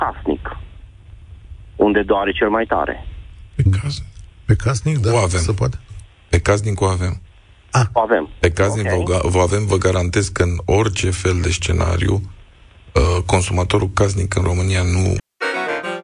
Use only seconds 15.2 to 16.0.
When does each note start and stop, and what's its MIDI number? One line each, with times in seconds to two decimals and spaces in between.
15.41 15.52 61
15.41 15.52 63
15.41 15.52 66
15.41 15.52 70
15.41 15.52 71
15.41 15.52 73
15.53 15.65 54
15.53 15.65 59
15.53 15.65 61
15.53 15.65 64
15.53 15.65 66
15.66 15.78 46
15.66 15.78 50
15.66 15.78 51
15.66 15.78 61
15.66 15.78 63
15.66 15.78 65
15.84 15.95 53
15.84 15.95 55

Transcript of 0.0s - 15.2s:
casnic, unde doare cel mai tare. Pe casnic? Pe casnic, da, o avem. se poate. Pe casnic o avem. Ah. O avem. Pe casnic okay. vă, vă avem, vă garantez că în orice fel de scenariu, Uh, consumatorul casnic în România nu